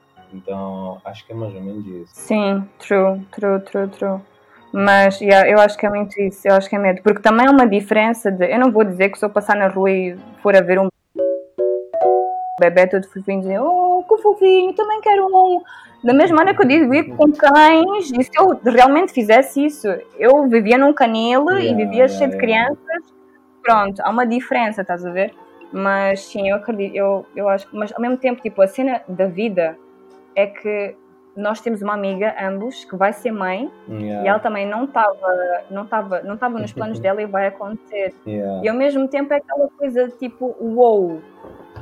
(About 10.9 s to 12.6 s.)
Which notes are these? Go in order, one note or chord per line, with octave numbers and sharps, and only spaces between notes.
E4 G4 C#5
F#4 B4 D5
E5
F#4 B4 D5 F#5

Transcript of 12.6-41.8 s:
bebê todo fofinho dizer Oh, que fofinho, também quero um. Da mesma maneira que eu digo ir com cães, e se eu realmente fizesse isso, eu vivia num canil e Yeah, vivia yeah, cheio de crianças. Pronto, há uma diferença, estás a ver? Mas sim, eu acredito, eu, eu acho. Mas ao mesmo tempo, tipo, a cena da vida é que nós temos uma amiga, ambos, que vai ser mãe. Yeah, E ela também não estava não tava, não tava nos planos dela e vai acontecer. yeah. E ao mesmo tempo é aquela coisa tipo, uou,